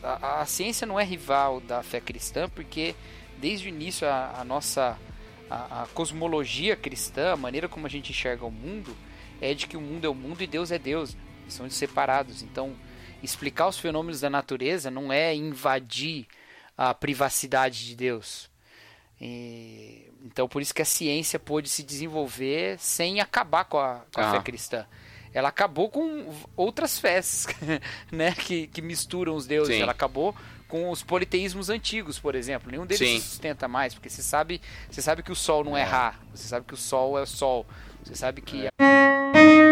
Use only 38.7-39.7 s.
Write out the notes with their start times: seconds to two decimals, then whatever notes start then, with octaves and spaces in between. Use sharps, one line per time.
38.80 C#4
39.35 D#4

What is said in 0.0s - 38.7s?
A, a, ciência não é rival da fé cristã, porque desde o início a, nossa. A, a cosmologia cristã, a maneira como a gente enxerga o mundo, é de que o mundo é o mundo e Deus é Deus. Né? São separados. Então, explicar os fenômenos da natureza não é invadir a privacidade de Deus. E, então, por isso que a ciência pôde se desenvolver sem acabar com a, com a ah. fé cristã. Ela acabou com outras fés, né, que, que misturam os deuses. Sim. Ela acabou com os politeísmos antigos, por exemplo. Nenhum deles Sim. se sustenta mais, porque você sabe, você sabe que o sol não é, é Ra, você sabe que o sol é o sol, você sabe que é.